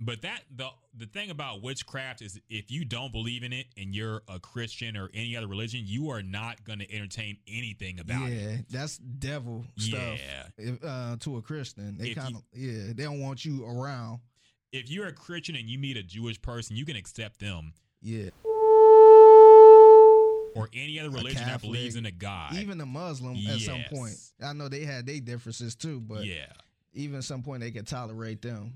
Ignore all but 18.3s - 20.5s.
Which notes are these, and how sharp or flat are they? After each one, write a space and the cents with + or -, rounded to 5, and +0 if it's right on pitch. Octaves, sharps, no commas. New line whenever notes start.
A4 -5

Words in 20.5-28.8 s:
or any other religion that believes in a God. even a Muslim at some point. I know they had their differences too, but yeah. even at some point they could tolerate them.